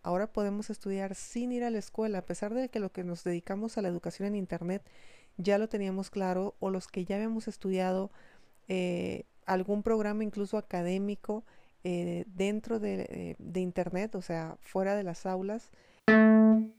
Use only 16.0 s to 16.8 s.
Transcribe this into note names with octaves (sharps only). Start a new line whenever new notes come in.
A3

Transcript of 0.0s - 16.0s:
Ahora podemos estudiar sin ir a la escuela, a pesar de que lo que nos dedicamos a la educación en Internet ya lo teníamos claro, o los que ya habíamos estudiado eh, algún programa incluso académico eh, dentro de, de, Internet, o sea, fuera de las aulas,